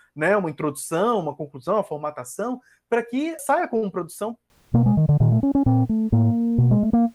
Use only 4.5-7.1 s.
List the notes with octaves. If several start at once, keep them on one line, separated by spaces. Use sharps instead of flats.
B2 A#3
G#3
D#3
D3
A#2 D#3
A3
C#4
C#4
A#2 C4
A3
A2 A#3
B2
G#3
A3
A#3